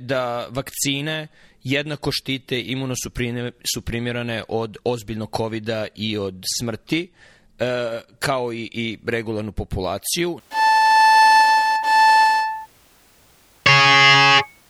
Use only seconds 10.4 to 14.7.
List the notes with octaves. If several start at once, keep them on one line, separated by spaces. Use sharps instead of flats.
A5
A5
G#4 C#5